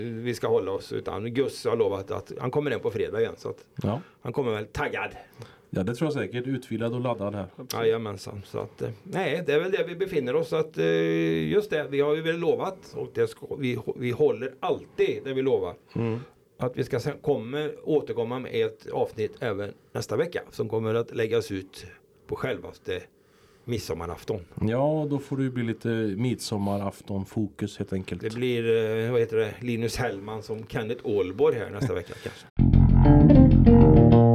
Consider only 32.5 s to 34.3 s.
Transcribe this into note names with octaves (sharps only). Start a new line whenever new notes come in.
F1
F1
F1
D3
D#2
D4
F1 C4
F1
F1 A#3
D#2
A#2
A#2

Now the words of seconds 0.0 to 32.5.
vi ska hålla oss utan Gus har lovat att han kommer in på fredag igen så att Ja. han kommer väl taggad. Ja, det tror jag säkert. Utvilad och laddad här. Jajamensan. Så att eh, nej, det är väl där vi befinner oss. Att, eh, just det, vi har ju väl lovat och det ska, vi, vi håller alltid det vi lovar. Mm. Att vi ska sen kommer återkomma med ett avsnitt även nästa vecka som kommer att läggas ut på självaste midsommarafton. Ja, då får det ju bli lite midsommarafton fokus helt enkelt. Det blir, eh, vad heter det, Linus Hellman som Kenneth Ålborg här nästa vecka kanske.